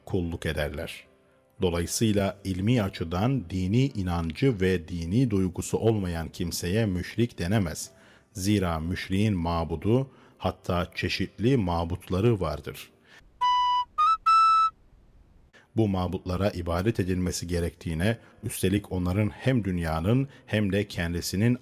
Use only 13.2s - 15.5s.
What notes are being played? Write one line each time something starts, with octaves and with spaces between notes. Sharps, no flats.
B5
D#6
E6
E6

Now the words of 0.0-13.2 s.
kulluk ederler. Dolayısıyla ilmi açıdan dini inancı ve dini duygusu olmayan kimseye müşrik denemez. Zira müşriğin mabudu hatta çeşitli mabutları vardır.''